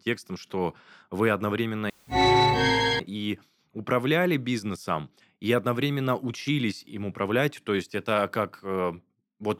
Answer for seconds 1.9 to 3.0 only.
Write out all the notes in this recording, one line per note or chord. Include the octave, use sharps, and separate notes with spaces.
A1 C#3 F#4 A5 B6 C#7
C3 A#4 G6 G#6 C7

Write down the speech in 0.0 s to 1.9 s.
текстом, что вы одновременно